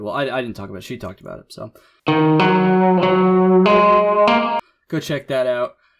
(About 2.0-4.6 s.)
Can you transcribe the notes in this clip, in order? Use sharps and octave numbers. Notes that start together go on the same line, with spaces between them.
D#3
F#3
F3
F#3
G#3
A#3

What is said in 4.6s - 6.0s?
go check that out.